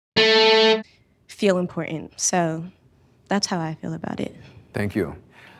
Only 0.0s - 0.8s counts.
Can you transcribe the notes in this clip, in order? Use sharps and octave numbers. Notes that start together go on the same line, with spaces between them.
A3